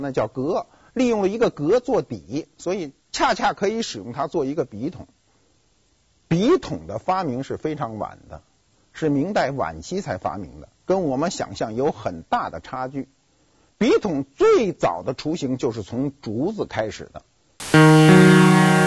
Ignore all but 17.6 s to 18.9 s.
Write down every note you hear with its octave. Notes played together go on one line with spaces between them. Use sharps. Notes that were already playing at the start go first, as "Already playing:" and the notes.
D#3
F#3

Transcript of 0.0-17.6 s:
那叫隔。利用了一个格做底，所以恰恰可以使用它做一个笔筒。笔筒的发明是非常晚的，是明代晚期才发明的，跟我们想象有很大的差距。笔筒最早的雏形就是从竹子开始的，